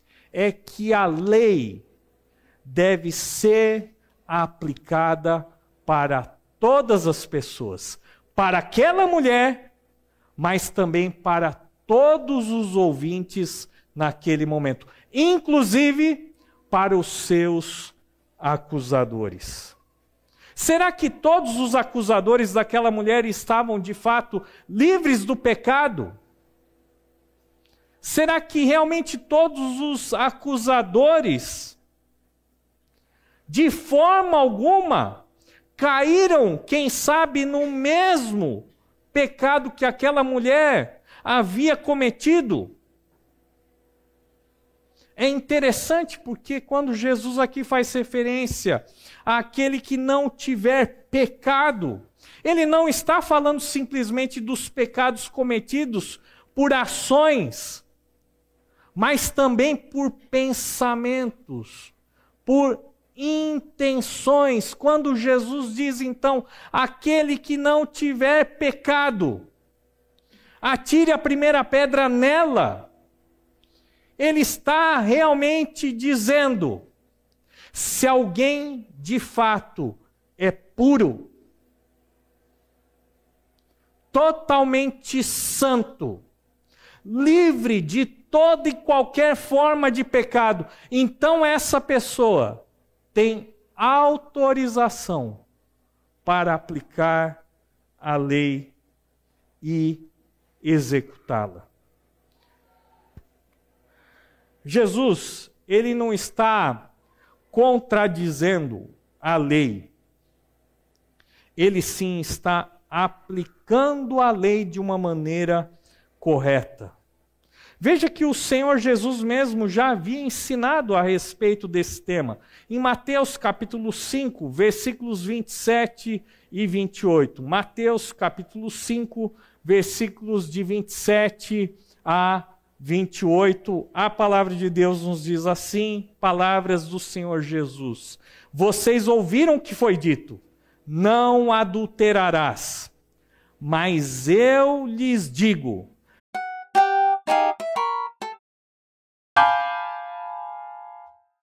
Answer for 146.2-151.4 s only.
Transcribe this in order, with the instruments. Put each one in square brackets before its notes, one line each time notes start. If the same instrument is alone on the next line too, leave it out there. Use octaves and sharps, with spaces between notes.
[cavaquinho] F#5
G4 F#5 G5
D#4 G4 G#4 F5
E5
A#4 B5 C#6
A4
[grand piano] F5 G#5 A5 B5 D6 G6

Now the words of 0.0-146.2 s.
é que a lei deve ser aplicada para todas as pessoas, para aquela mulher, mas também para todos os ouvintes naquele momento, inclusive para os seus acusadores. Será que todos os acusadores daquela mulher estavam de fato livres do pecado? Será que realmente todos os acusadores, de forma alguma, caíram, quem sabe, no mesmo pecado que aquela mulher havia cometido. É interessante porque quando Jesus aqui faz referência àquele que não tiver pecado, ele não está falando simplesmente dos pecados cometidos por ações, mas também por pensamentos, por intenções. Quando Jesus diz então, aquele que não tiver pecado. atire a primeira pedra nela. Ele está realmente dizendo: se alguém de fato é puro, totalmente santo, livre de toda e qualquer forma de pecado, então essa pessoa tem autorização para aplicar a lei e executá-la. Jesus, ele não está contradizendo a lei. Ele sim está aplicando a lei de uma maneira correta. Veja que o Senhor Jesus mesmo já havia ensinado a respeito desse tema. Em Mateus capítulo 5, versículos 27 e 28. Mateus capítulo 5, versículos de 27 a 28. A palavra de Deus nos diz assim: palavras do Senhor Jesus. Vocês ouviram o que foi dito: não adulterarás. Mas eu lhes digo: